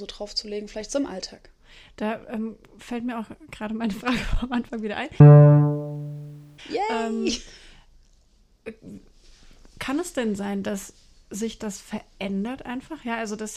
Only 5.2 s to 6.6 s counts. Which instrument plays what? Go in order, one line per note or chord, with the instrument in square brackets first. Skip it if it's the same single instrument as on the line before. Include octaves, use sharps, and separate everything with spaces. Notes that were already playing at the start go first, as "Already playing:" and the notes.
Already playing: [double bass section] D3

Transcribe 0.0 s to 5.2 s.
drauf zu legen, vielleicht so im Alltag. Da ähm, fällt mir auch gerade meine Frage am Anfang wieder ein.